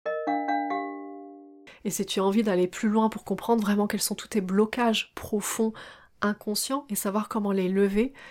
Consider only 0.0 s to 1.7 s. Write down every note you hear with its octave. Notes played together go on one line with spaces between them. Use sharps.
A#4 D#5
D4 F5
D4 F5
G4 F5